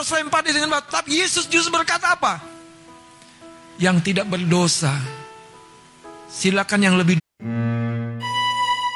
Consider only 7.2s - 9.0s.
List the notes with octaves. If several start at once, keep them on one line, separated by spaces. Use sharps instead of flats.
A#2
B5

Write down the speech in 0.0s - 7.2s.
harus lempari dengan batu. Tapi Yesus justru berkata apa? Yang tidak berdosa, silakan yang lebih